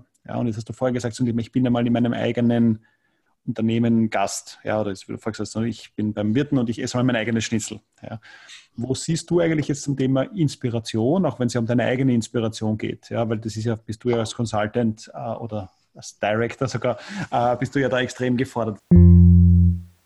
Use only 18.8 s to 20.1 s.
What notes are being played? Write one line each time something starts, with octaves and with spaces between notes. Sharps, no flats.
F2 F3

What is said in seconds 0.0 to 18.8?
Ja, und jetzt hast du vorher gesagt, ich bin einmal in meinem eigenen Unternehmen Gast. Ja, oder jetzt, wie du vorher gesagt hast, ich bin beim Wirten und ich esse mal mein eigenes Schnitzel. Ja. Wo siehst du eigentlich jetzt zum Thema Inspiration, auch wenn es ja um deine eigene Inspiration geht? Ja, weil das ist ja, bist du ja als Consultant äh, oder als Director sogar, äh, bist du ja da extrem gefordert.